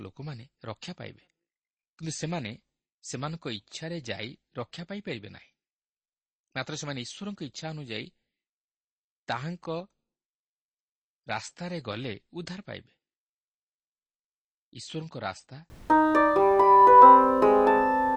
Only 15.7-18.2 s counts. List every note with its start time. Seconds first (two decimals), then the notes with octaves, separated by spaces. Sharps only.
15.90 D#4
16.15 D5
16.36 G3
16.59 B5
16.87 B4
17.02 C4
17.42 G#3
17.67 A5